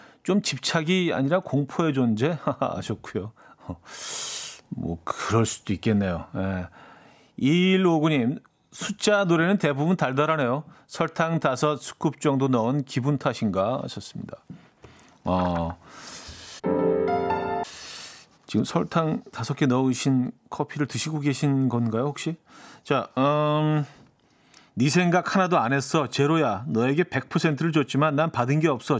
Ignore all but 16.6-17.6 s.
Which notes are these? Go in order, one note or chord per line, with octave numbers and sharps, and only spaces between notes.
F2 D3 G3 C4 A4
A4
F5
A5